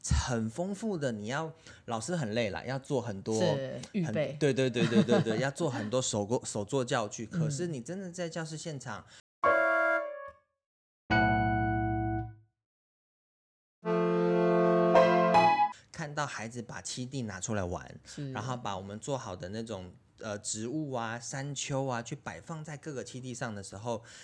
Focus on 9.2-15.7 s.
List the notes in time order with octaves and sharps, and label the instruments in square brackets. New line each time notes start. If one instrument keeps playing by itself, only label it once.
[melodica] E4 F5 [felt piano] C#5 D5 C#6
[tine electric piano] B1 A2 E4 F#5 F#6 C#7
[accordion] F3 A3
[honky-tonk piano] F4 C5 B5
G#5 B5